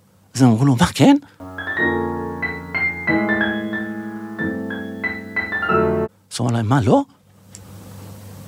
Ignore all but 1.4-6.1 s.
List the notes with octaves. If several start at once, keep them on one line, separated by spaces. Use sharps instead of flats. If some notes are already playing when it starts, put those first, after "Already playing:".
Already playing: F#2 C#4
G#6
A6
F2 D3 F3 A#3 C#4 A#6
B6
C7
A2 E3 G#3 B6
A6
G#6
A6
G2 E3 A3 C4 A6
G#6
B6
B6
A6
F6
F2 D3 F#3 A3 E6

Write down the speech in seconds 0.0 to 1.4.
אז אמרו לו, מה, כן?